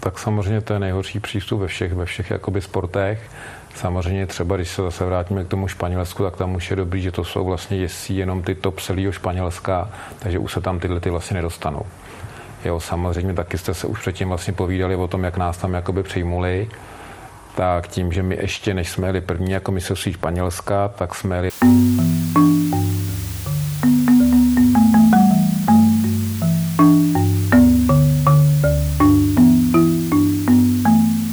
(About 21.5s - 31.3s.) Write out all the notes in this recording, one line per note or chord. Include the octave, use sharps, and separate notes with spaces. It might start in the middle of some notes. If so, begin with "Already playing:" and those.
G2 B3
E3
E3 D4
G2
D2
D3
D3 B3
B3
D2
B3
G2 B3
A3
E3 A3
G3
E3
G2 A3
G2
E3
E3 D4
G2
D2 B3
D3
D3
D2
G2 D4
E3 B3
E3 E4
G2 D4
G2 B3
E3 A3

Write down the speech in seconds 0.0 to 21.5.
Tak samozřejmě to je nejhorší přístup ve všech, ve všech jakoby sportech. Samozřejmě třeba, když se zase vrátíme k tomu Španělsku, tak tam už je dobrý, že to jsou vlastně jezdí jenom ty top celého Španělska, takže už se tam tyhle ty vlastně nedostanou. Jo, samozřejmě taky jste se už předtím vlastně povídali o tom, jak nás tam jakoby přijmuli, tak tím, že my ještě, než jsme jeli první jako mistrovství Španělska, tak jsme jeli